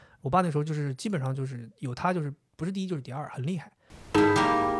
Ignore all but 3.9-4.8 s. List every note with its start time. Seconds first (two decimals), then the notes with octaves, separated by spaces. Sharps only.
4.14 G#2 D#4 E4 G#4 A5
4.36 G3 A#3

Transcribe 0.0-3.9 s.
我爸那时候就是基本上就是有他就是不是第一就是第二，很厉害。